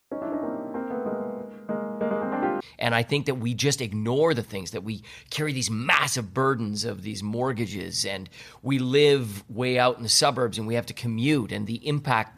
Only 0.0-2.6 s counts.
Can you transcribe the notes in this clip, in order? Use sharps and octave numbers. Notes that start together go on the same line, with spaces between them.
C#4 D#4
D4 E4
C#4 D#4
A#3 C4
A#3 C4
A3 B3
G#3 A#3
G#3 A#3
G#3 A#3
G#3 A#3
A#3 C4
C4 D4
F4 G4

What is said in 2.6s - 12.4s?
And I think that we just ignore the things that we carry these massive burdens of these mortgages and we live way out in the suburbs and we have to commute and the impact